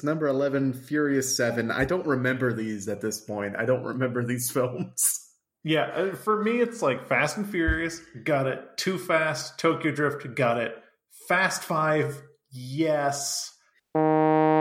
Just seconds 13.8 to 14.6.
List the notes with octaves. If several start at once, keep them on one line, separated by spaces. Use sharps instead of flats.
D#3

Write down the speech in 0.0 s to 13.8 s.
Number 11, Furious 7. I don't remember these at this point. I don't remember these films. Yeah, uh, for me, it's like Fast and Furious, got it. Too Fast, Tokyo Drift, got it. Fast 5, yes.